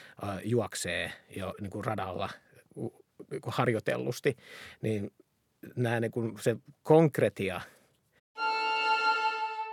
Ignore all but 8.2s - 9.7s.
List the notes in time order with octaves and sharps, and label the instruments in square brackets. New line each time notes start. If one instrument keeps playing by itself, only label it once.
[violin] A4 [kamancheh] F6